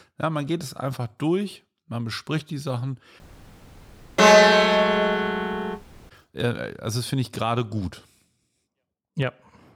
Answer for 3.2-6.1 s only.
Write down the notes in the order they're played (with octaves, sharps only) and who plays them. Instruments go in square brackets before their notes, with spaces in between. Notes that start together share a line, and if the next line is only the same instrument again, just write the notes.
[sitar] F#3 G#3 A3